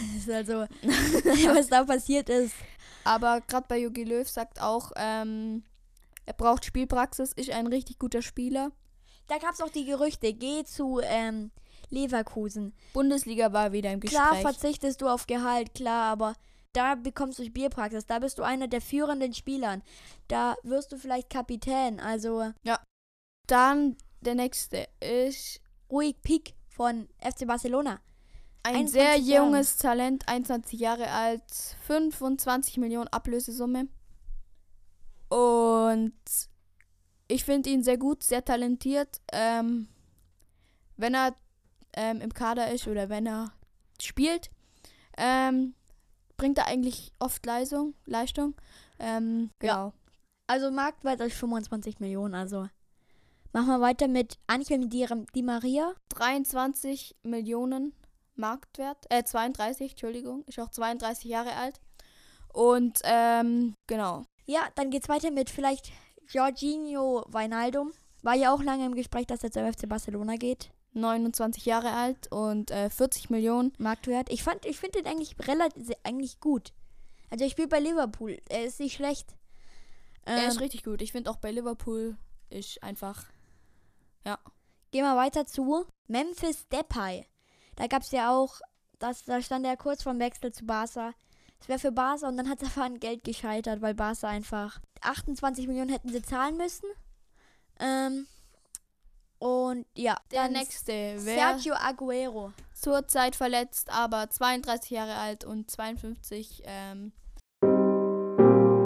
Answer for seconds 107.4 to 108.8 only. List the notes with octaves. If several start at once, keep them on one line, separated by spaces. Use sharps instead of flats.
G3 C4 D#4
A#2 G3 C4 G4